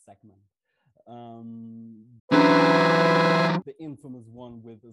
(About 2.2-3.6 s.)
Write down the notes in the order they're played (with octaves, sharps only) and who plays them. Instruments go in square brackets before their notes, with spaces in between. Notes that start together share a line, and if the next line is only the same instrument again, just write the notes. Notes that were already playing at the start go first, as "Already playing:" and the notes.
[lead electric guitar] E3 F#3 [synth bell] C#4 D4 [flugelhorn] B4 [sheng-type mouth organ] C5 E5 G#5